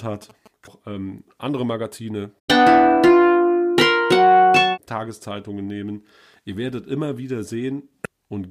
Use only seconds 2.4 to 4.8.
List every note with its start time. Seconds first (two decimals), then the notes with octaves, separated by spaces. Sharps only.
2.50 B3 D4 F#5 G5
2.66 E4
3.04 F4
3.78 A#4 B5 C6
4.10 F#3 F#5
4.54 A5 C#6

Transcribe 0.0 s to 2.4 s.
hat, ähm, andere Magazine,